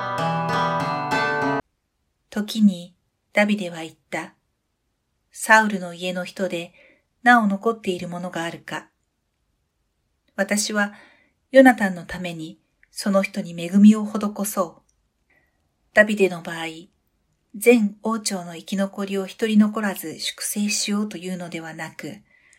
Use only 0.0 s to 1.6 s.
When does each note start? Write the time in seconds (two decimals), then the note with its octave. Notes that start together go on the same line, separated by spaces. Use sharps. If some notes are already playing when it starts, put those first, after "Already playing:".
Already playing: B2 G3 B3
0.18 E3
0.49 G3 B3
0.80 D3
1.11 A3 D4 A4
1.42 C#3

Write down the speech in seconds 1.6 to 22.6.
時に、ダビデは言った。サウルの家の人で、なお残っているものがあるか。私は、ヨナタンのために、その人に恵みを施そう。ダビデの場合、全王朝の生き残りを一人残らず粛清しようというのではなく、